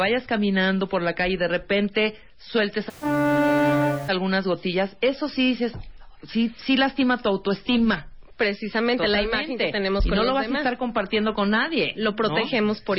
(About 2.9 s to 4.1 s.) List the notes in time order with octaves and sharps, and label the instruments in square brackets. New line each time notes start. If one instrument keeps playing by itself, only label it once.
[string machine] C#3 [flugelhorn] D4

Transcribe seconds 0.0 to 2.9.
vayas caminando por la calle y de repente sueltes